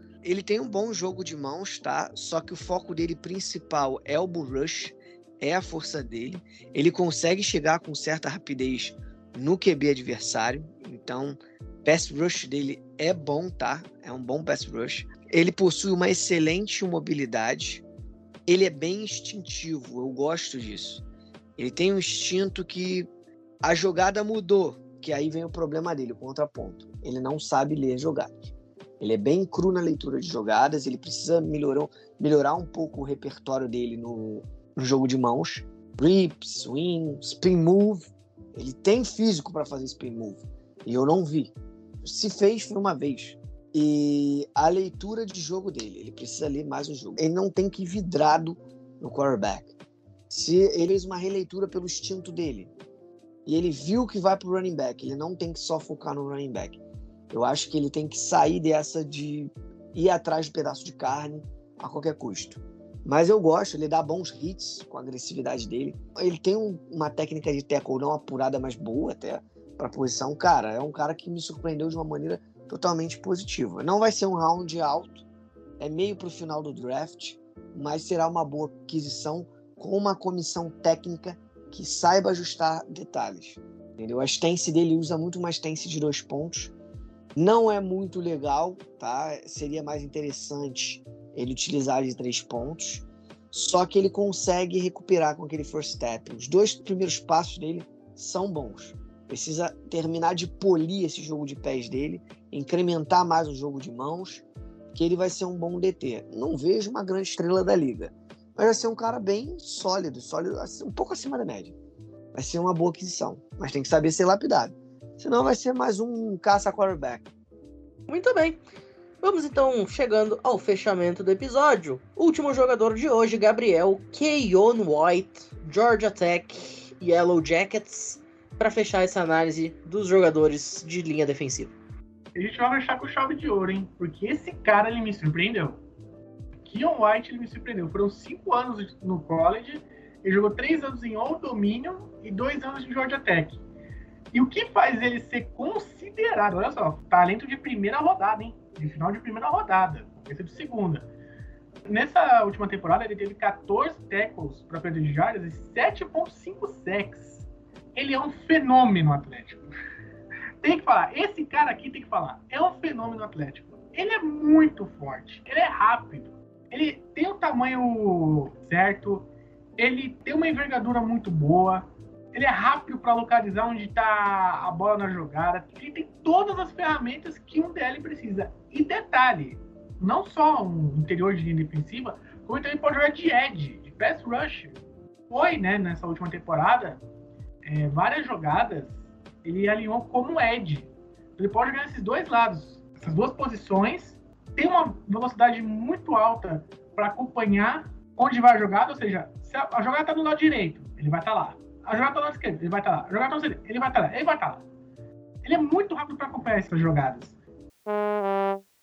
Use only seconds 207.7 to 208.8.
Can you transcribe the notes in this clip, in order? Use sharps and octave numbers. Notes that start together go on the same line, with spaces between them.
G#3
G3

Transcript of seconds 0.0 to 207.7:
Ele tem um bom jogo de mãos, tá? Só que o foco dele principal é o bull rush, é a força dele. Ele consegue chegar com certa rapidez no QB adversário, então pass rush dele é bom, tá? É um bom pass rush. Ele possui uma excelente mobilidade. Ele é bem instintivo, eu gosto disso. Ele tem um instinto que a jogada mudou, que aí vem o problema dele, o contraponto. Ele não sabe ler jogadas. Ele é bem cru na leitura de jogadas, ele precisa melhorar, melhorar um pouco o repertório dele no, no jogo de mãos. Rip, swing, spin move. Ele tem físico para fazer spin move. E eu não vi. Se fez, foi uma vez. E a leitura de jogo dele, ele precisa ler mais o jogo. Ele não tem que ir vidrado no quarterback. Se ele fez uma releitura pelo instinto dele e ele viu que vai pro running back, ele não tem que só focar no running back. Eu acho que ele tem que sair dessa de ir atrás de pedaço de carne a qualquer custo. Mas eu gosto, ele dá bons hits com a agressividade dele. Ele tem um, uma técnica de tackle não apurada, mas boa até para a posição. Cara, é um cara que me surpreendeu de uma maneira totalmente positiva. Não vai ser um round alto, é meio para o final do draft, mas será uma boa aquisição com uma comissão técnica que saiba ajustar detalhes. Entendeu? A stance dele usa muito uma stance de dois pontos não é muito legal, tá? Seria mais interessante ele utilizar de três pontos. Só que ele consegue recuperar com aquele first step. Os dois primeiros passos dele são bons. Precisa terminar de polir esse jogo de pés dele, incrementar mais o jogo de mãos, que ele vai ser um bom DT. Não vejo uma grande estrela da liga, mas vai ser um cara bem sólido, sólido, um pouco acima da média. Vai ser uma boa aquisição, mas tem que saber ser lapidado. Senão vai ser mais um caça quarterback. Muito bem. Vamos então chegando ao fechamento do episódio. Último jogador de hoje, Gabriel Keyon White, Georgia Tech, Yellow Jackets, para fechar essa análise dos jogadores de linha defensiva. A gente vai fechar com chave de ouro, hein? Porque esse cara ele me surpreendeu. Keyon White ele me surpreendeu. Foram cinco anos no college, ele jogou três anos em Old Dominion e dois anos em Georgia Tech. E o que faz ele ser considerado, olha só, talento de primeira rodada, hein? De final de primeira rodada, esse é de segunda. Nessa última temporada, ele teve 14 tackles para perder de jardas e 7.5 sacks. Ele é um fenômeno atlético. Tem que falar, esse cara aqui tem que falar, é um fenômeno atlético. Ele é muito forte, ele é rápido, ele tem o tamanho certo, ele tem uma envergadura muito boa, ele é rápido para localizar onde está a bola na jogada. Ele tem todas as ferramentas que um DL precisa. E detalhe, não só um interior de linha defensiva, como também pode jogar de edge, de pass rush. Foi, né, nessa última temporada, é, várias jogadas ele alinhou como edge. Ele pode jogar nesses dois lados, essas duas posições. Tem uma velocidade muito alta para acompanhar onde vai a jogada, ou seja, se a, a jogada está do lado direito, ele vai estar tá lá a jogada tá lado esquerdo, ele vai estar tá lá. A jogada tá lado ele vai estar tá lá, ele vai estar lá. Ele é muito rápido para acompanhar essas jogadas.